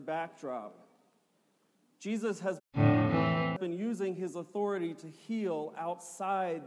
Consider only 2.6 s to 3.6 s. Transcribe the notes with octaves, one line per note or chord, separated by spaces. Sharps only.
F2 A2 D3
E3 C4